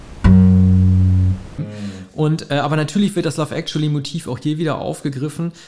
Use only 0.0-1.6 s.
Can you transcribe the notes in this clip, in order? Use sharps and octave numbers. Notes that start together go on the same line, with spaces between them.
F#2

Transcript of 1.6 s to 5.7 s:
Mhm. Und äh, aber natürlich wird das Love Actually Motiv auch hier wieder aufgegriffen.